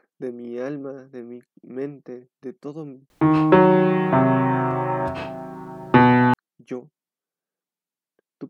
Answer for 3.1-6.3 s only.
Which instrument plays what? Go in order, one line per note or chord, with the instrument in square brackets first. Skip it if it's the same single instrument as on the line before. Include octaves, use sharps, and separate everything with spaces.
[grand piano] D#3
F#3
C3
B2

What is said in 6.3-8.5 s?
yo. ¿Tú